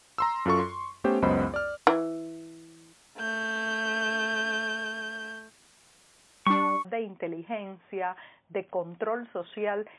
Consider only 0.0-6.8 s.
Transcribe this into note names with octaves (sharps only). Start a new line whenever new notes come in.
A#5 C6 E6
F#2 F4 A4 C#6
C6 C#6
A3 B3 C#4 G4 C5 G5
C#2 F#2 B3 C5 D#5 B5
D5 F6
E3
A3 G6
G3 D4 C#6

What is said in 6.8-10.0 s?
de inteligencia, de control social